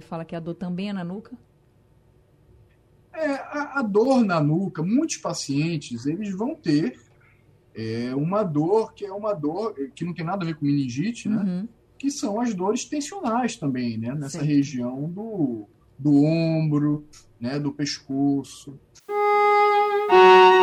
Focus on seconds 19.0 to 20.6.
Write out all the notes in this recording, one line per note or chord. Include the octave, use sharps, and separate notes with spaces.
G#4
F#4 A#5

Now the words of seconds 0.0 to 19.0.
fala que a dor também é na nuca? É, a, a dor na nuca, muitos pacientes, eles vão ter é uma dor que é uma dor que não tem nada a ver com meningite, né? Uhum. Que são as dores tensionais também, né? Nessa Sim. região do, do ombro, né? Do pescoço.